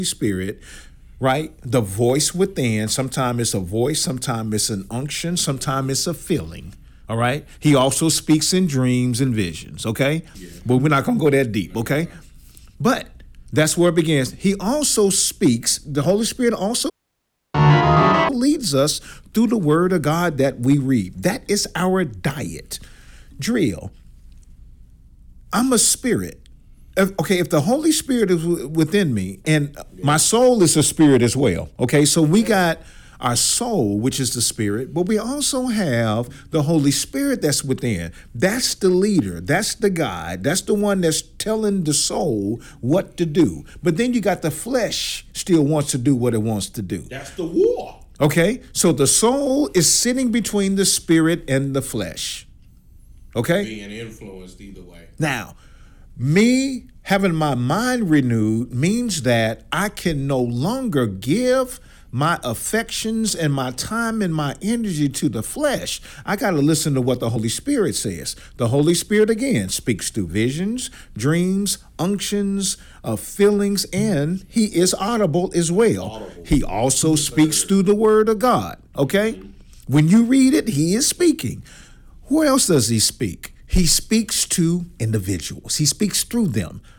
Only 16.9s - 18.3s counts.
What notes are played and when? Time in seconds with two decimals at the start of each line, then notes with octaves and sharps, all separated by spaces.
17.54 D2 D3 F#4 A#4
17.70 F4 A#4 G#5 B5
17.82 D#2 D#3 F4 G#4
17.96 F#3 C#4 D4 E4 G4 G#4
18.14 C5 E5 G#5 A#5 B5 C#6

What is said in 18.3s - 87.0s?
leads us through the word of God that we read. That is our diet. Drill. I'm a spirit. If, okay, if the Holy Spirit is w- within me, and my soul is a spirit as well. Okay, so we got our soul, which is the spirit, but we also have the Holy Spirit that's within. That's the leader, that's the guide, that's the one that's telling the soul what to do. But then you got the flesh still wants to do what it wants to do. That's the war. Okay, so the soul is sitting between the spirit and the flesh. Okay, Being influenced either way. now me having my mind renewed means that I can no longer give my affections and my time and my energy to the flesh. I got to listen to what the Holy Spirit says. The Holy Spirit, again, speaks through visions, dreams, unctions, uh, feelings, and He is audible as well. Audible. He also speaks through the Word of God. Okay? When you read it, He is speaking. Where else does He speak? He speaks to individuals, He speaks through them